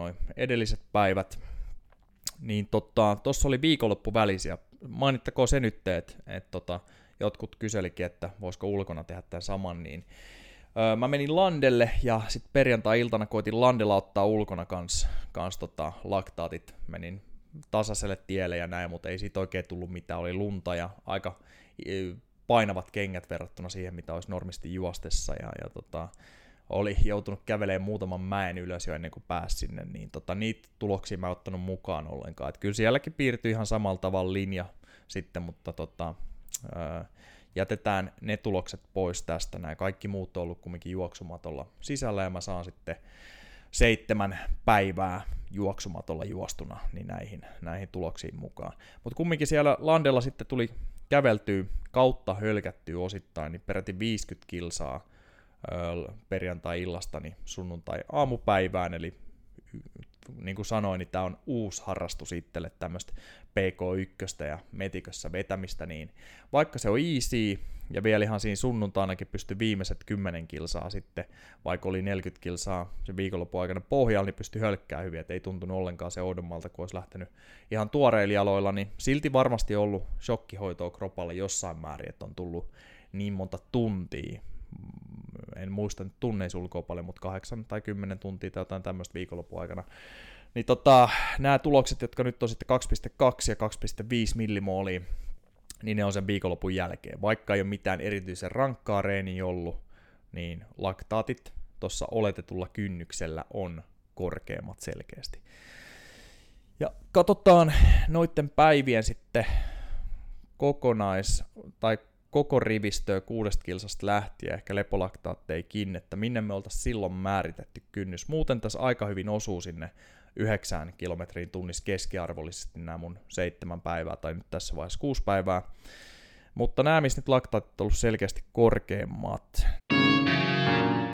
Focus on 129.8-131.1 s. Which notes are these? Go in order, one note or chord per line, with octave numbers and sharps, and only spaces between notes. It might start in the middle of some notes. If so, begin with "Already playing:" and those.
G#1 C#3 C#5
F#2 C#3 E3
A#2 D3